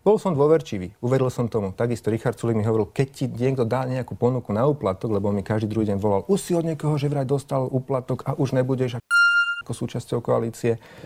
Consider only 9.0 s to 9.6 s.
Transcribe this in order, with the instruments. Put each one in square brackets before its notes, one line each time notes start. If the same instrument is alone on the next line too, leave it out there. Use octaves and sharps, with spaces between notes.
[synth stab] F6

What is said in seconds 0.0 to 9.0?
Bol som dôverčivý, uvedol som tomu. Takisto Richard Sulik mi hovoril, keď ti niekto dá nejakú ponuku na úplatok, lebo mi každý druhý deň volal, už si od niekoho, že vraj dostal úplatok a už nebudeš